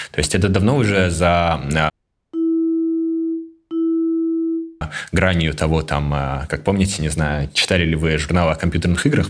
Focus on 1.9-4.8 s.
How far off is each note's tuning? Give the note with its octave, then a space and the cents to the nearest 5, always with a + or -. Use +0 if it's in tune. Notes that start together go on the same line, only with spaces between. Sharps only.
E4 -15
E4 -10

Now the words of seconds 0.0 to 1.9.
То есть это давно уже за